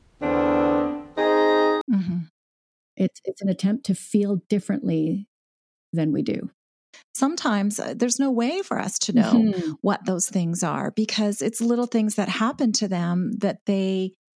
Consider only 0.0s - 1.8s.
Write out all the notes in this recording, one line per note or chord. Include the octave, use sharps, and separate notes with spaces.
E2 D3 B3 C4 D4
C4 D#4 G#4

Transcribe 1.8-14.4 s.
Mm-hmm. It's it's an attempt to feel differently than we do sometimes uh, there's no way for us to know mm-hmm. what those things are because it's little things that happen to them that they